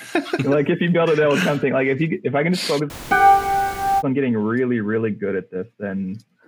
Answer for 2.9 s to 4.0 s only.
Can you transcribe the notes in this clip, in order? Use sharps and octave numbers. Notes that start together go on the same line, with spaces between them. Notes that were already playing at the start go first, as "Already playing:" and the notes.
G4 F#5 G5